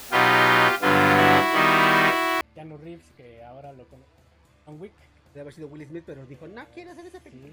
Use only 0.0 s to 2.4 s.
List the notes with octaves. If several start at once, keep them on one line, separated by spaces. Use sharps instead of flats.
B2 F#3 B3 D#4 F4 G4
G2 D3 F#3 B3 F4
E4 F#4
D#3 G3 B3 D#4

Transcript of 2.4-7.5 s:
Keanu Reeves, que ahora lo conoce John Wick. Debe haber sido Will Smith, pero dijo, no quiero hacer esa película.